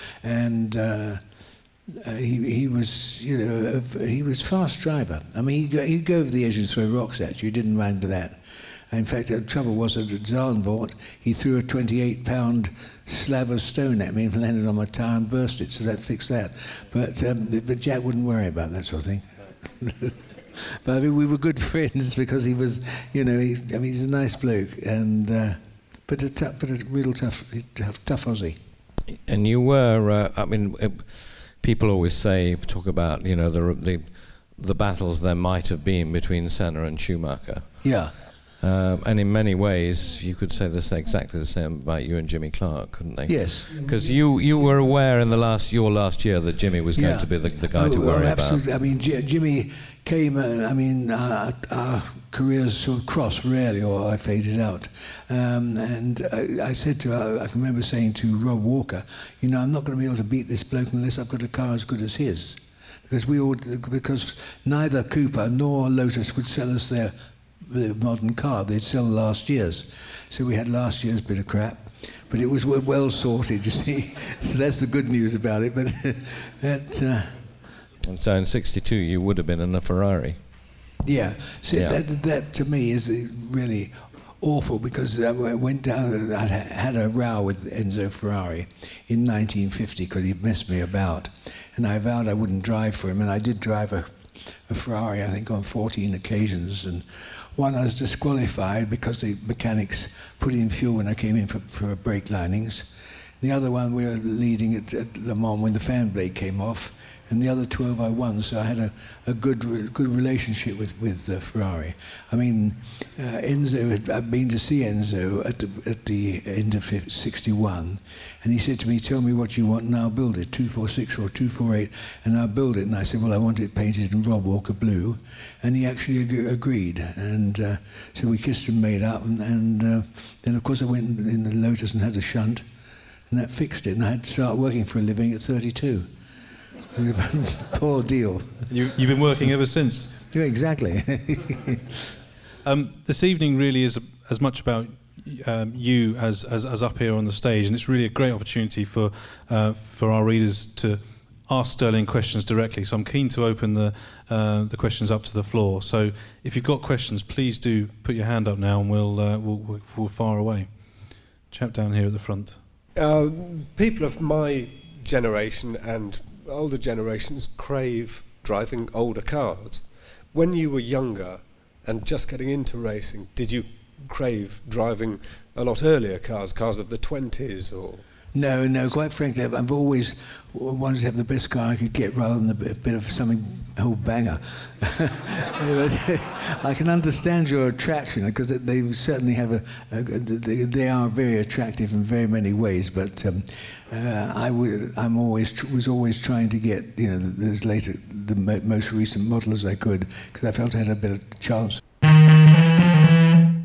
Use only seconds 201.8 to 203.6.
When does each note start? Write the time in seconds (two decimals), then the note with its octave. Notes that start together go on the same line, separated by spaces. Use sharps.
202.03 D#3
202.28 D#3
202.46 D#3
202.54 E3
202.79 F3
202.94 D#3
203.04 E3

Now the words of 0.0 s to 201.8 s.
And uh, uh, he, he was, you know, he was fast driver. I mean, he'd go, he'd go over the edge and throw rocks at you. He didn't mind that. In fact, the trouble was that at Zandvoort, he threw a 28-pound slab of stone at me and landed on my tyre and burst it, so that fixed that. But, um, but Jack wouldn't worry about that sort of thing. but I mean, we were good friends because he was, you know, he, I mean, he's a nice bloke, and uh, but a tough, but a real tough, tough, tough Aussie. And you were, uh, I mean, people always say, talk about, you know, the, the, the battles there might have been between Senna and Schumacher. Yeah. Um, and in many ways, you could say this exactly the same about you and Jimmy Clark, couldn't they? Yes. Because you, you were aware in the last your last year that Jimmy was going Yeah. to be the, the guy to Oh, worry oh, about. absolutely. I mean, J- Jimmy came. Uh, I mean, uh, our careers sort of crossed really, or I faded out. Um, and I, I said to, I, I can remember saying to Rob Walker, you know, I'm not going to be able to beat this bloke unless I've got a car as good as his, because we all, because neither Cooper nor Lotus would sell us their, their modern car. They'd sell last year's, so we had last year's bit of crap. But it was well sorted, you see. So that's the good news about it. But that, uh, And so in 62, you would have been in a Ferrari. Yeah, so Yeah. That, that to me is really awful because I went down, I had a row with Enzo Ferrari in 1950 because he messed me about. And I vowed I wouldn't drive for him, and I did drive a, a Ferrari, I think, on 14 occasions. And one I was disqualified because the mechanics put in fuel when I came in for, for brake linings. The other one we were leading at, at Le Mans when the fan blade came off, and the other 12 I won. So I had a, a good good relationship with with uh, Ferrari. I mean, uh, Enzo had I'd been to see Enzo at the at the end of 61, and he said to me, "Tell me what you want, and I'll build it, 246 or 248, and I'll build it." And I said, "Well, I want it painted in Rob Walker blue," and he actually ag- agreed. And uh, so we kissed and made up, and, and uh, then of course I went in the Lotus and had a shunt and that fixed it. And I had to start working for a living at 32. Poor deal. You, you've been working ever since. Yeah, exactly. Um, this evening really is as much about um, you as, as, as up here on the stage, and it's really a great opportunity for uh, for our readers to ask Stirling questions directly. So I'm keen to open the uh, the questions up to the floor. So if you've got questions, please do put your hand up now, and we'll uh, we'll, we'll, we'll fire away. Chap down here at the front. Uh, people of my generation and older generations crave driving older cars. When you were younger and just getting into racing, did you crave driving a lot earlier cars, cars of the 20s or? No, no, quite frankly, I've- always wanted to have the best car I could get rather than a bit, of something, old banger. I can understand your attraction because they certainly have a, a they, are very attractive in very many ways. But um, uh, I would, I'm always was always trying to get you know the, as later the most recent model as I could because I felt I had a better chance